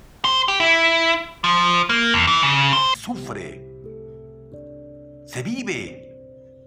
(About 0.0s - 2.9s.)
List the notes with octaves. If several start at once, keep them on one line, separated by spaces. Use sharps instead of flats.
C5
G4
E4
F3
A#3
E2
E3
C#3
C5